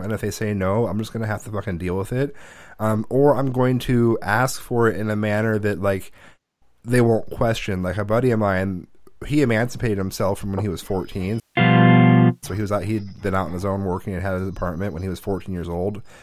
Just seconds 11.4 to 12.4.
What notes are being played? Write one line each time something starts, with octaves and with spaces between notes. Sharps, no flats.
B2 F3 G3 B3 F4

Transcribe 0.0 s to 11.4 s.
And if they say no, I'm just going to have to fucking deal with it, um, or I'm going to ask for it in a manner that like they won't question. Like a buddy of mine, he emancipated himself from when he was 14.